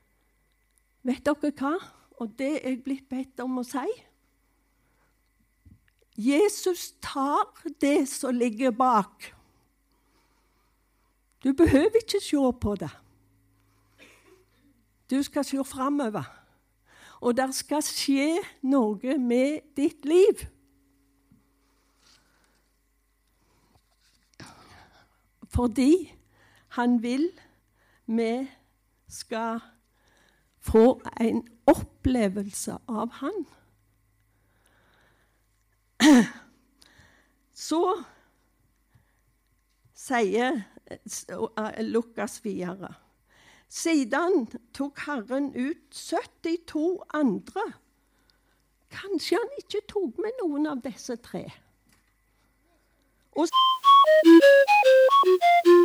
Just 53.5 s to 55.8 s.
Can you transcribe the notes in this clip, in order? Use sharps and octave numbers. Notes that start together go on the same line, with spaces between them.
C6
C#6
D#5
E4
C#5
G#5
C5
C#6
F#4
F5
F4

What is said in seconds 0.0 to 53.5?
Vet dere hva? Og det er jeg blitt bedt om å si. Jesus tar det som ligger bak, du behøver ikke se på det. Du skal se framover. Og det skal skje noe med ditt liv. Fordi han vil vi skal få en opplevelse av han. Så sier eh, Lukas videre. Siden tok Herren ut 72 andre. Kanskje han ikke tok med noen av disse tre. Og